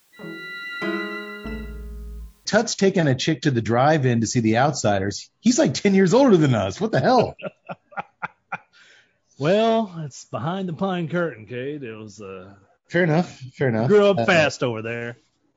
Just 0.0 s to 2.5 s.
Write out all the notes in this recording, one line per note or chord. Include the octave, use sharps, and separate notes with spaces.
E3 F#3 G#3 F6 B6
G3 G#3 E4 F4
A1 D2 A3 E7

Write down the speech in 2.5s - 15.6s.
Tut's taking a chick to the drive-in to see the outsiders. He's like 10 years older than us. What the hell? well, it's behind the pine curtain, Kate. It was uh, Fair enough. Fair enough. grew up Uh, fast over there.